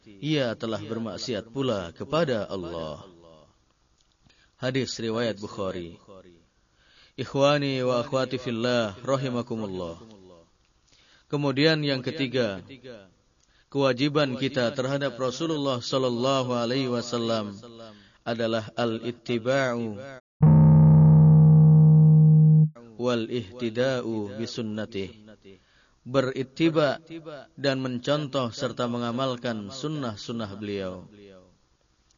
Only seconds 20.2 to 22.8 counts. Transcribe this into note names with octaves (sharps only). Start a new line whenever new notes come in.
D#3 A3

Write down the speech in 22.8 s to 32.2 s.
wal ihtida'u bi sunnatihi berittiba dan mencontoh serta mengamalkan sunnah-sunnah beliau.